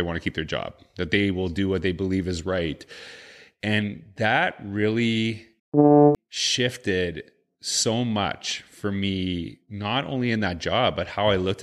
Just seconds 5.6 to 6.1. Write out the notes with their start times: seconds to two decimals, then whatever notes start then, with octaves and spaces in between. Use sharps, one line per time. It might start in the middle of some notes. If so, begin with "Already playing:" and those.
5.74 D3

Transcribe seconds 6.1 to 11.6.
shifted so much for me, not only in that job, but how I looked